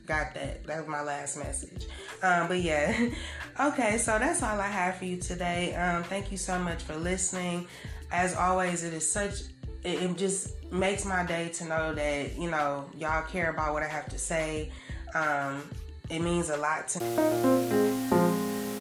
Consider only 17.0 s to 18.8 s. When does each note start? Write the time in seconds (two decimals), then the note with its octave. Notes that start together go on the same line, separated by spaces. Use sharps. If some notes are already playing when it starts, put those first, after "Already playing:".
Already playing: A#2
17.18 D#4
17.31 A#2
17.44 C4
17.71 G#3 C4
18.11 F3 G#3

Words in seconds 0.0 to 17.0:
got that. That was my last message. Um, but yeah, okay, so that's all I have for you today. Um, thank you so much for listening. As always, it is such, it, it just makes my day to know that, you know, y'all care about what I have to say. Um, it means a lot to